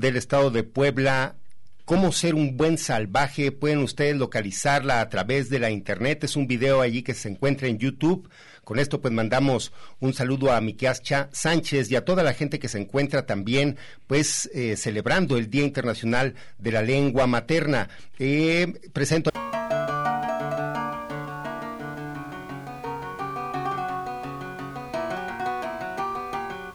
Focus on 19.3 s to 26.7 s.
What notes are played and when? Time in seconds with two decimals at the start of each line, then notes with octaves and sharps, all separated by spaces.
19.35 A#3 C#5
19.53 A#3 E5
19.70 D3 E5
19.88 D3 D5
20.05 A#3 F#5
20.23 A#3
20.28 E5
20.40 D3
20.51 E5
20.57 D3
20.75 A#3 D5
20.92 A#3
21.10 D3 C#5
21.27 D3
21.44 A#3 E4
21.62 A#3
21.79 D3
21.97 D3
22.15 C#3
22.32 F#3
22.49 C#3
22.67 B3
22.84 C#3 A#4
23.02 F#3
23.19 C#3 G4
23.36 B3
23.53 C#3 F#4
23.65 G4
23.71 F#3
23.78 F#4
23.88 C#3
24.06 B3
24.23 C#3
24.41 F#3
24.59 C#3
24.76 B3
24.94 A#2 E4
25.10 F#3
25.16 G4
25.28 A#2
25.40 F#4
25.46 B3
25.62 A#2 E4
25.81 F#3
25.97 A#2 G4
26.15 B3
26.33 A#2 G4
26.50 F#3